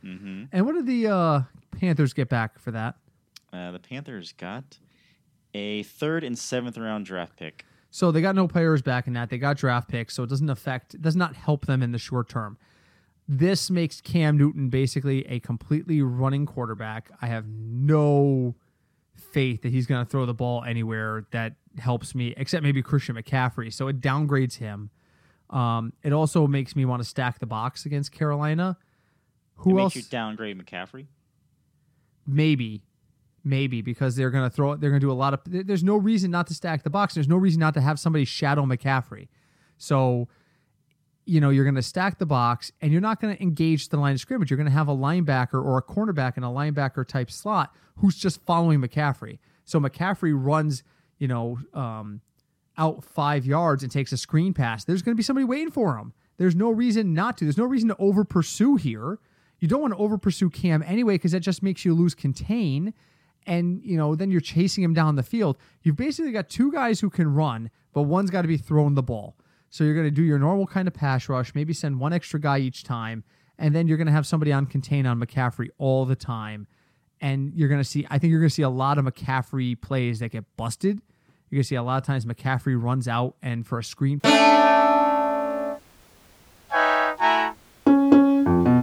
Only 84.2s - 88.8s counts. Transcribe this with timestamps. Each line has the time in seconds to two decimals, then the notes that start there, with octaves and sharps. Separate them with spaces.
84.24 A3 C#4 D4
86.72 D#4 B4 C#5 E5 G5 G#5
87.21 A3 E4 F#4 G#5 A#5
87.86 C#4
88.12 C#4
88.46 F2
88.65 B2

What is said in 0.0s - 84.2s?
Mm-hmm. And what did the uh, Panthers get back for that? Uh, the Panthers got a third and seventh round draft pick. So they got no players back in that. They got draft picks, so it doesn't affect, does not help them in the short term. This makes Cam Newton basically a completely running quarterback. I have no faith that he's going to throw the ball anywhere that helps me, except maybe Christian McCaffrey. So it downgrades him. Um, it also makes me want to stack the box against Carolina. Who it else? Makes you downgrade McCaffrey. Maybe, maybe because they're going to throw. They're going to do a lot of. There's no reason not to stack the box. There's no reason not to have somebody shadow McCaffrey. So, you know, you're going to stack the box, and you're not going to engage the line of scrimmage. You're going to have a linebacker or a cornerback in a linebacker type slot who's just following McCaffrey. So McCaffrey runs, you know, um, out five yards and takes a screen pass. There's going to be somebody waiting for him. There's no reason not to. There's no reason to over pursue here. You don't want to over pursue Cam anyway because that just makes you lose contain. And, you know, then you're chasing him down the field. You've basically got two guys who can run, but one's got to be throwing the ball. So you're going to do your normal kind of pass rush, maybe send one extra guy each time, and then you're going to have somebody on contain on McCaffrey all the time. And you're going to see, I think you're going to see a lot of McCaffrey plays that get busted. You're going to see a lot of times McCaffrey runs out and for a screen